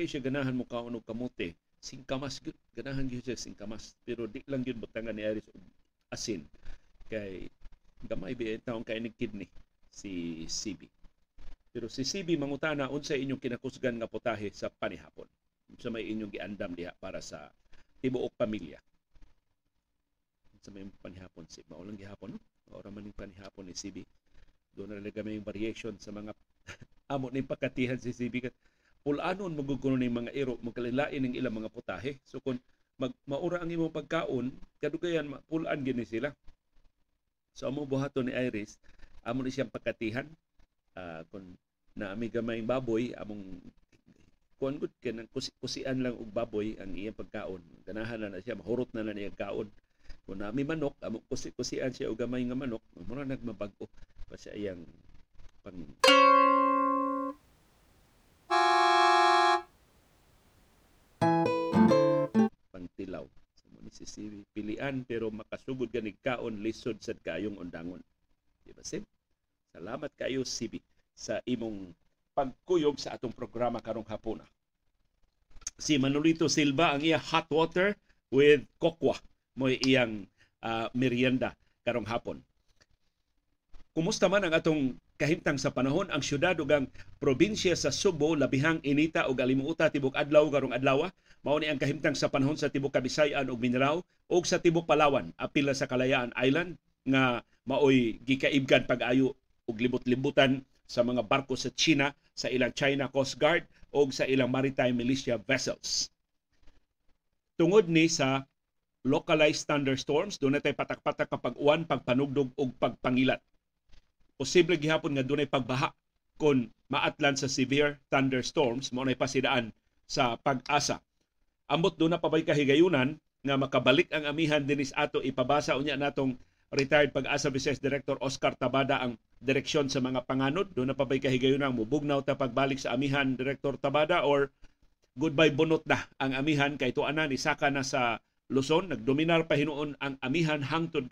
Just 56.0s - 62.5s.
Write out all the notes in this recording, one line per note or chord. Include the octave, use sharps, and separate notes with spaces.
C#4 C5
F4 F#4 G#5 C#6 D6 E6
E3 E5 G#5
B4
E2 G2 F3 A3
D3 E4 C5
A3 G4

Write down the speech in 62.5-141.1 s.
pangtilaw. So mo ni si pilian pero makasugod ganig kaon lisod sad kayong undangon. Di ba sim? Salamat kayo Sibi sa imong pagkuyog sa atong programa karong hapon. Si Manolito Silva ang iya hot water with kokwa mo iyang uh, merienda karong hapon. Kumusta man ang atong kahimtang sa panahon ang syudad ug ang probinsya sa Subo labihang inita ug alimuota tibok adlaw karong adlaw mao ni ang kahimtang sa panahon sa tibok Kabisayan ug Mindanao ug sa tibok Palawan apil sa Kalayaan Island nga maoy gikaibgan pag-ayo ug libot-libutan sa mga barko sa China, sa ilang China Coast Guard o sa ilang maritime militia vessels. Tungod ni sa localized thunderstorms, doon natin patak-patak kapag uwan, pagpanugdog o pagpangilat. Posible gihapon nga doon ay pagbaha kung maatlan sa severe thunderstorms, mo na pasidaan sa pag-asa. Ambot doon na pabay kahigayunan nga makabalik ang amihan dinis ato ipabasa unya natong retired pag-asa Vice Director Oscar Tabada ang direksyon sa mga panganod. Doon na pa ba'y kahigayon ang mubugnaw ta pagbalik sa amihan Director Tabada or goodbye bunot na ang amihan kay tuana ni Saka na sa Luzon. Nagdominar pa hinuon ang amihan hangtod